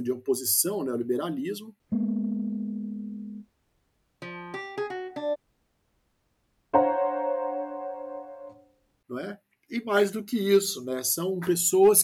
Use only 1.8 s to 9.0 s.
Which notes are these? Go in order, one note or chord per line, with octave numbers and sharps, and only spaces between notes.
G#3 A#3 B3
F3
G4
G#4
F#4
D4
D4 C5 C#5 F5 F#5 A#5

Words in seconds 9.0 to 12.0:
não é? E mais do que isso, né? são pessoas